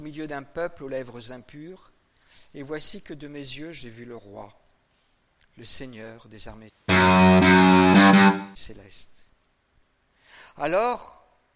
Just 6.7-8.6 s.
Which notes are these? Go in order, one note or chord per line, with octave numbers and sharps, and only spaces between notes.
F#2
F#2
G2
G2